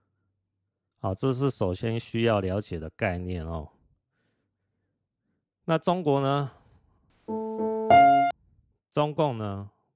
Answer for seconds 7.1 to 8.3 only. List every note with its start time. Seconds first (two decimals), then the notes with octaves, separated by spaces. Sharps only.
7.28 A3
7.58 A3
7.90 C#3 F5